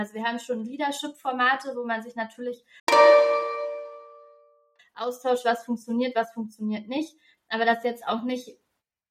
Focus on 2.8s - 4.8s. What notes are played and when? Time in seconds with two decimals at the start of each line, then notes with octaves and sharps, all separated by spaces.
2.88 A#4 D5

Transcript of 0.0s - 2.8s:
Also wir haben schon Leadership-Formate, wo man sich natürlich